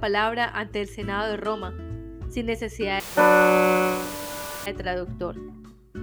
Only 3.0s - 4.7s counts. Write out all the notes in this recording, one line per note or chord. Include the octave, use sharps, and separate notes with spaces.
F#3 D4 B4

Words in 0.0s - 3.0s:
palabra ante el Senado de Roma, sin necesidad